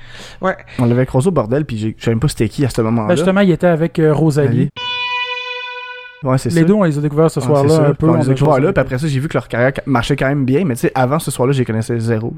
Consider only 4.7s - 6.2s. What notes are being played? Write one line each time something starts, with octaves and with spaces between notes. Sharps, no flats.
B4